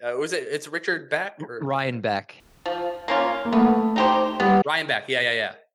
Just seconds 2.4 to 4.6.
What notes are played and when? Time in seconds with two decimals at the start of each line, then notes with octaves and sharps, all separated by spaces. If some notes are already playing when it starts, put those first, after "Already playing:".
2.66 F3
3.08 A#3 C#4 F4
3.45 A#3
3.52 A3 B3
3.96 D#4 G4 C5
4.40 G3 B3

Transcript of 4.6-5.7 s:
Ryan Beck. Yeah, yeah, yeah.